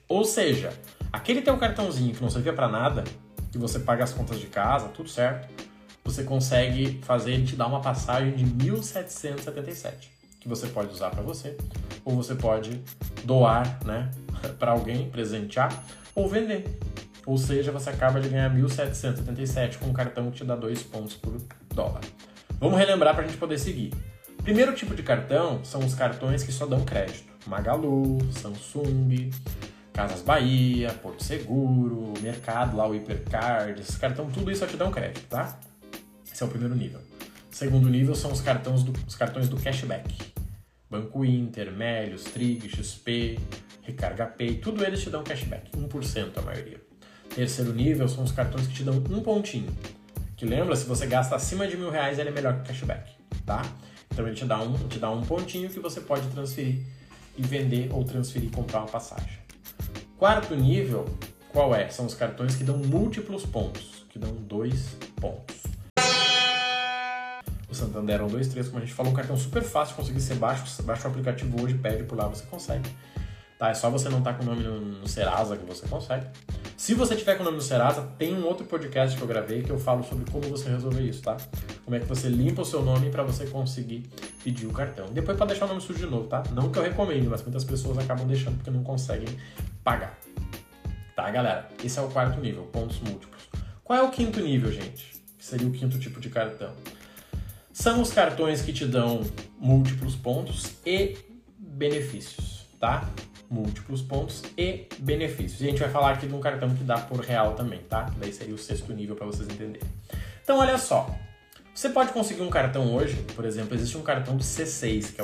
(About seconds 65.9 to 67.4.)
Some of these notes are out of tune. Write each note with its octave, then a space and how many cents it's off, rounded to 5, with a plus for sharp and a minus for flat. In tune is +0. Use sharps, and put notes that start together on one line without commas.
B3 +20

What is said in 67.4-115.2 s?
O Santander é um, dois, três, como a gente falou, um cartão super fácil de conseguir ser baixo. Baixa o aplicativo hoje, pede por lá, você consegue. Tá? É só você não estar tá com o nome no, no Serasa que você consegue. Se você tiver com o nome no Serasa, tem um outro podcast que eu gravei que eu falo sobre como você resolver isso, tá? Como é que você limpa o seu nome para você conseguir pedir o cartão. Depois para deixar o nome sujo de novo, tá? Não que eu recomende, mas muitas pessoas acabam deixando porque não conseguem pagar. Tá, galera? Esse é o quarto nível, pontos múltiplos. Qual é o quinto nível, gente? Que seria o quinto tipo de cartão. São os cartões que te dão múltiplos pontos e benefícios, tá? Múltiplos pontos e benefícios. E a gente vai falar aqui de um cartão que dá por real também, tá? Daí seria o sexto nível para vocês entenderem. Então, olha só. Você pode conseguir um cartão hoje, por exemplo, existe um cartão do C6, que é